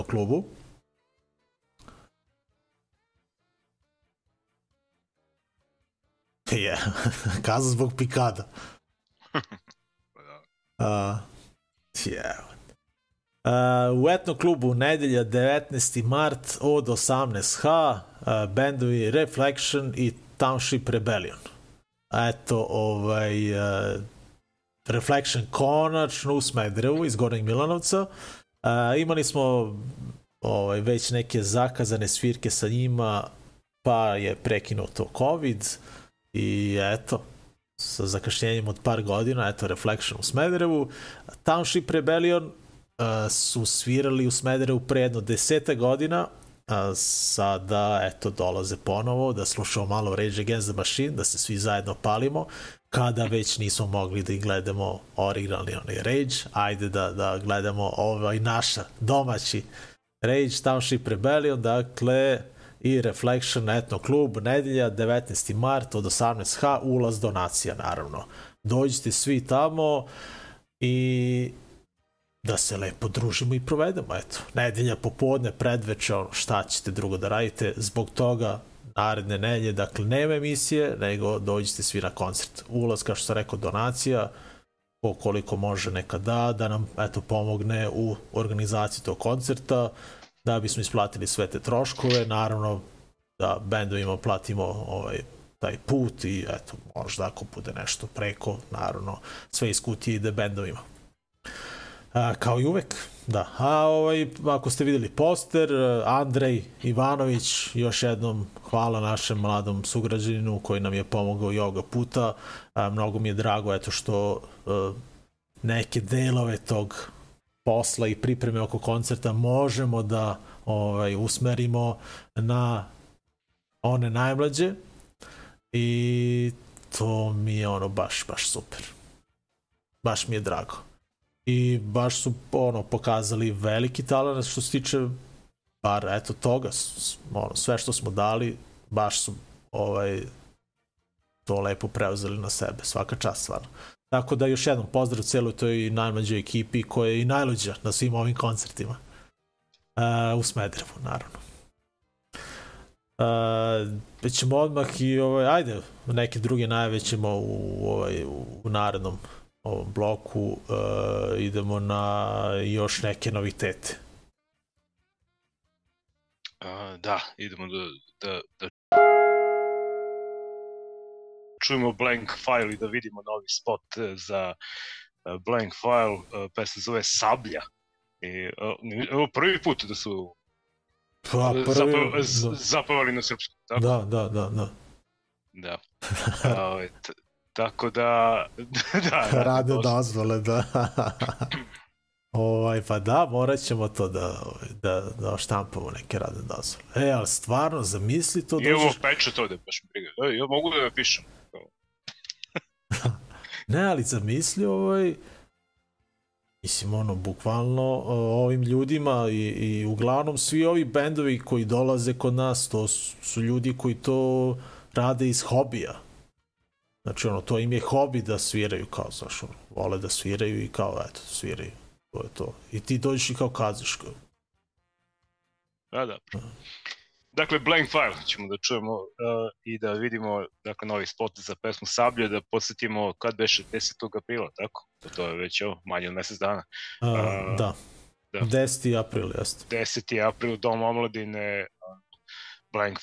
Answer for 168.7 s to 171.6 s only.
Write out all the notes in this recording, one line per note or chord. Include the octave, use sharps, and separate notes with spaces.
G#4 E5 F5